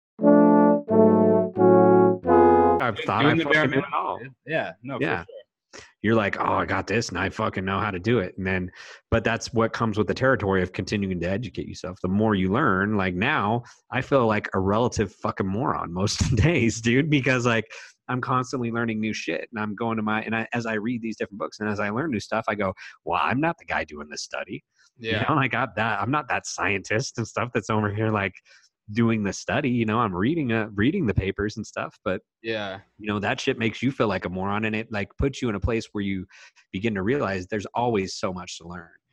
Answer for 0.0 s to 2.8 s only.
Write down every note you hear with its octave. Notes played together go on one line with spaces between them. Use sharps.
F3 A3 D4
G#2 F#3 A3
A2 F#3 C#4 F#4
F2 F3 B3 F4 G#4